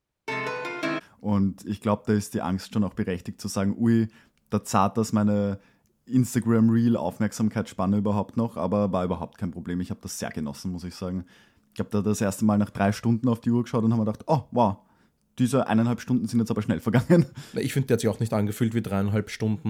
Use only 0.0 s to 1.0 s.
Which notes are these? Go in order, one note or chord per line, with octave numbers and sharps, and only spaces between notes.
C3 F3 G#3 A4
B4
F4
D#3 G#3 C4 E4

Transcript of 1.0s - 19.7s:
Und ich glaube, da ist die Angst schon auch berechtigt zu sagen, ui, da zahlt das meine Instagram-Reel-Aufmerksamkeitsspanne überhaupt noch, aber war überhaupt kein Problem. Ich habe das sehr genossen, muss ich sagen. Ich habe da das erste Mal nach drei Stunden auf die Uhr geschaut und habe mir gedacht, oh, wow, diese eineinhalb Stunden sind jetzt aber schnell vergangen. Ich finde, der hat sich auch nicht angefühlt wie dreieinhalb Stunden.